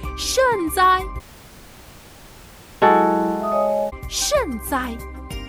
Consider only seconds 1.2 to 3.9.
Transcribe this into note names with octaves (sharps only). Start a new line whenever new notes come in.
F#3 G#3 E4 F#4 A4
E5 D#6
C#5 D#5 G#5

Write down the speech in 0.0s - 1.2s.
圣哉，